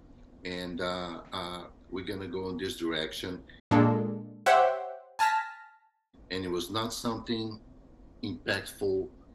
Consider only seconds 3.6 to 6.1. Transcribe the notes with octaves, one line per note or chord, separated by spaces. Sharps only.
A#2 G#3 D4 A4
G4 C5 C#5 E5 F#5 G5
G#5 A5 F6 A#6 B6